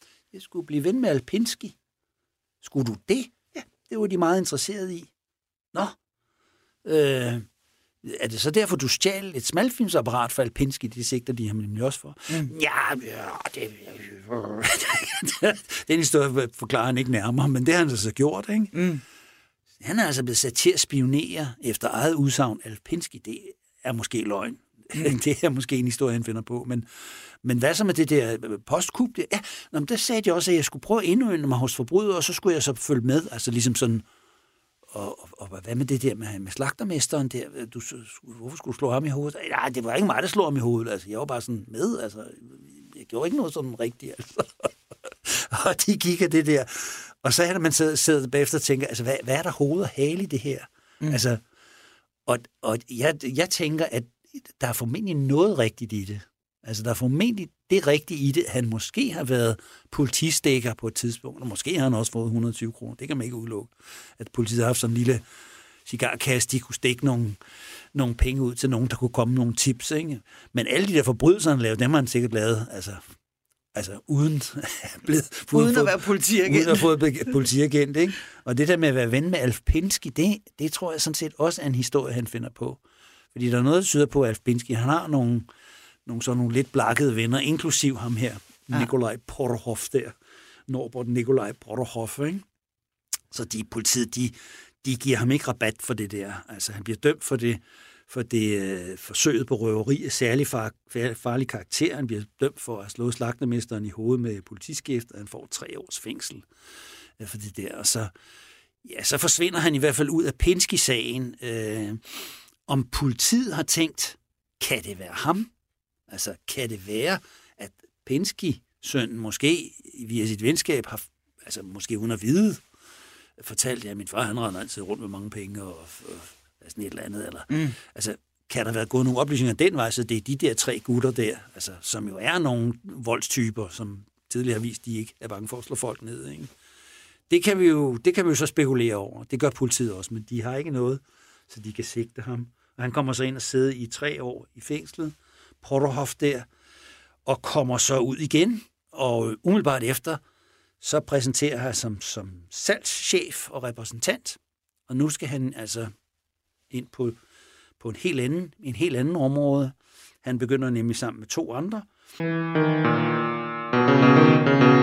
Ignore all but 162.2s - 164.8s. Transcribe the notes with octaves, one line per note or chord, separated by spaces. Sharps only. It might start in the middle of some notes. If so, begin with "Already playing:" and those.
Already playing: E3
D#3
A#2
B2
C#3
B2
D#3
C#3
B2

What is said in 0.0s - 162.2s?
jeg skulle blive ven med Alf Pinsky. Skulle du det? Ja, det var de meget interesserede i. Nå, øh, er det så derfor, du stjal et smalfilmsapparat for Alpinski? Det sigter de ham nemlig også for. Mm. Ja, ja det, den historie forklarer han ikke nærmere, men det har han så gjort, ikke? Mm. Han er altså blevet sat til at spionere efter eget udsagn. Alpinski, det er måske løgn. Mm. det er måske en historie, han finder på. Men, men hvad så med det der postkup? Ja, nå, der sagde de også, at jeg skulle prøve at indøve mig hos forbrydere, og så skulle jeg så følge med. Altså ligesom sådan og, og, og hvad med det der med, med slagtermesteren der? Du, hvorfor skulle du slå ham i hovedet? Nej, det var ikke mig, der slog ham i hovedet. Altså, jeg var bare sådan med. Altså, jeg gjorde ikke noget sådan rigtigt. Altså. og de gik af det der. Og så er det, man sidder, sidder bagefter og tænker, altså, hvad, hvad er der hoved og hale i det her? Mm. Altså, og, og jeg, jeg tænker, at der er formentlig noget rigtigt i det. Altså, der er formentlig det rigtige i det. Han måske har været politistikker på et tidspunkt, og måske har han også fået 120 kroner. Det kan man ikke udelukke. At politiet har haft sådan en lille cigarkasse, de kunne stikke nogle, nogle penge ud til nogen, der kunne komme nogle tips. Ikke? Men alle de der forbrydelser, han lavede, dem har han sikkert lavet, altså, altså uden, blevet, uden at være politiagent. Uden at få politiagent, ikke? Og det der med at være ven med Alf Pinsky, det, det tror jeg sådan set også er en historie, han finder på. Fordi der er noget, der syder på, at Alf Pinsky, han har nogle, nogle sådan nogle lidt blakkede venner, inklusiv ham her, ja. Nikolaj Porterhoff der, Norbert Nikolaj Porterhoff, ikke? Så de politiet, de, de giver ham ikke rabat for det der. Altså, han bliver dømt for det, for det øh, forsøget på røveri af særlig far, farlig karakter. Han bliver dømt for at slå slagtermesteren i hovedet med politiskift, og han får tre års fængsel øh, for det der. Og så, ja, så forsvinder han i hvert fald ud af Pinsky-sagen. Øh, om politiet har tænkt, kan det være ham? Altså, kan det være, at Pensky, sønnen, måske via sit venskab har, altså måske uden at vide, fortalt, at min far, han render altid rundt med mange penge og, og, og sådan et eller andet. Eller, mm. Altså, kan der være gået nogle oplysninger den vej, så det er de der tre gutter der, altså, som jo er nogle voldstyper, som tidligere har vist, de ikke er bange for at slå folk ned. Ikke? Det, kan vi jo, det kan vi jo så spekulere over. Det gør politiet også, men de har ikke noget, så de kan sigte ham. Og han kommer så ind og sidder i tre år i fængslet, Porterhoff der, og kommer så ud igen, og umiddelbart efter, så præsenterer han som, som salgschef og repræsentant, og nu skal han altså ind på, på en helt anden, en helt anden område. Han begynder nemlig sammen med to andre,